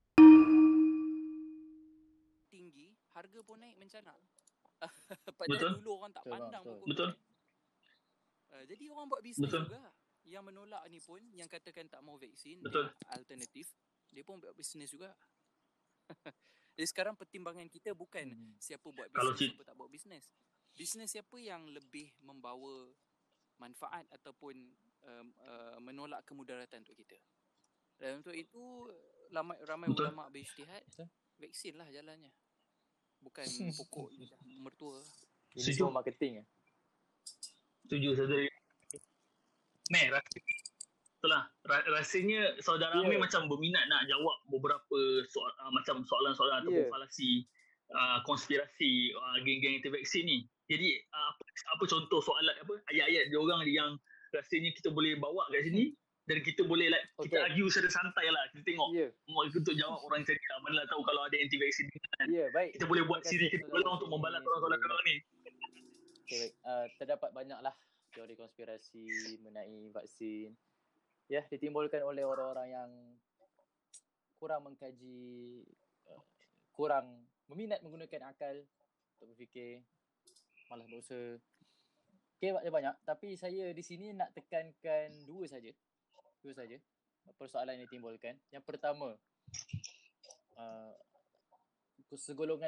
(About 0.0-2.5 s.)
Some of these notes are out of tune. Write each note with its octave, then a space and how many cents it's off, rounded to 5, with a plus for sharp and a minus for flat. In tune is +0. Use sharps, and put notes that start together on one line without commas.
D#4 +10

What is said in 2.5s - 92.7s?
tinggi harga pun naik mencanak. Padahal dulu orang tak pandang pokok betul. uh, jadi orang buat bisnes betul. juga. Yang menolak ni pun yang katakan tak mau vaksin betul. alternatif dia pun buat bisnes juga Jadi sekarang pertimbangan kita bukan hmm. siapa buat bisnes, siapa tak buat bisnes. Bisnes siapa yang lebih membawa manfaat ataupun um, uh, menolak kemudaratan untuk kita. Dan untuk itu ramai, ramai ulama berijtihad vaksin lah jalannya. Bukan pokok mertua. Ini semua marketing ya. Setuju saudara. Meh, itulah rasanya saudara yeah. Amir macam berminat nak jawab beberapa soal uh, macam soalan-soalan yeah. ataupun falasi uh, konspirasi uh, geng-geng anti vaksin ni. Jadi uh, apa, apa contoh soalan apa ayat-ayat dia orang yang rasanya kita boleh bawa kat sini hmm. dan kita boleh like okay. kita argue secara santai lah kita tengok yeah. mau untuk jawab orang cari lah mana lah tahu kalau ada anti vaksin kan. Yeah, baik. Kita boleh buat siri kita boleh untuk membalas soalan-soalan orang ni. Okay, baik. Uh, terdapat banyaklah teori konspirasi mengenai vaksin ya ditimbulkan oleh orang-orang yang kurang mengkaji uh, kurang meminat menggunakan akal untuk berfikir malah dosa okey banyak banyak. Tapi saya di sini nak tekankan dua saja. Dua saja persoalan yang ditimbulkan. Yang pertama uh, segolongan